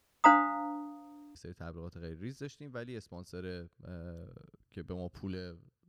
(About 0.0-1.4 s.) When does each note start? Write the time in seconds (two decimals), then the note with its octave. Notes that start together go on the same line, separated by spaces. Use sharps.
0.24 D4 C5 F5 A#5 D#6